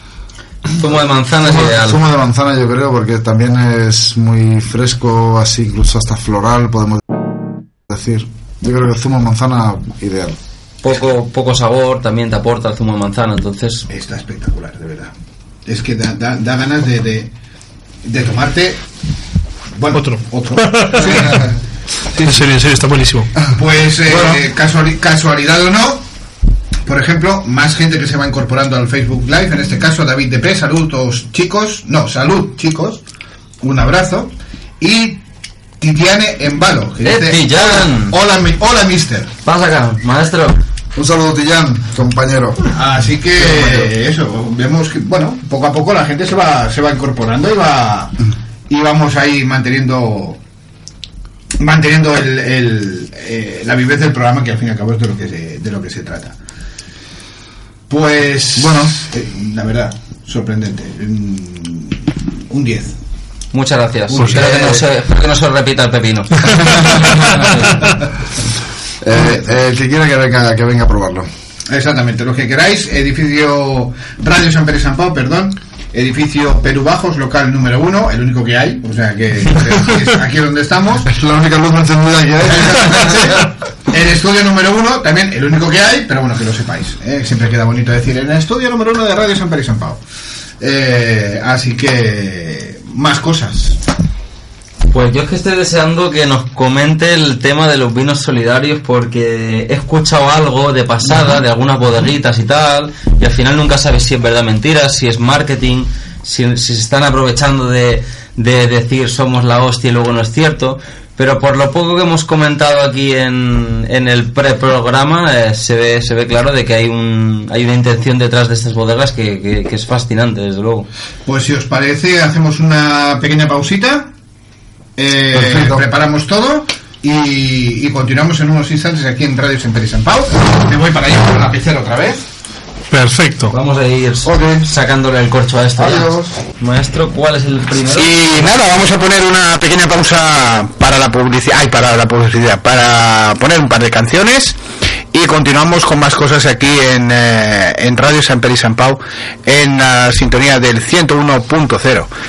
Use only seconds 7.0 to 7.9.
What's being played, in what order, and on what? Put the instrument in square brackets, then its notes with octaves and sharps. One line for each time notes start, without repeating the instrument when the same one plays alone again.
[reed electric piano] A#2 D#3 F#3 A3 D#4